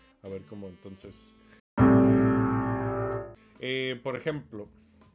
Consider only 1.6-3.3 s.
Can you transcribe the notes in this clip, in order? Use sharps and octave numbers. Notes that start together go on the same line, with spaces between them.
A#1 A2 C3 G3